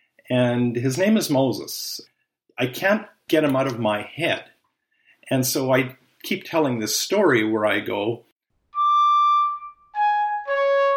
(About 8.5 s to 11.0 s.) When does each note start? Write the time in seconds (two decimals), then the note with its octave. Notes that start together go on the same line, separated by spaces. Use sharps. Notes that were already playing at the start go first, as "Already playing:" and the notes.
8.75 D6
9.94 G#5
10.47 C#5